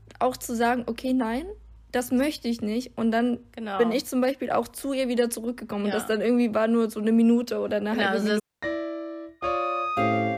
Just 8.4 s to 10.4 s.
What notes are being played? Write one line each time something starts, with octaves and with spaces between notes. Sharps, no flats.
E4 D5 A#6
F4 C#5 D5 D#6
A2 C4 C#4 G4 F5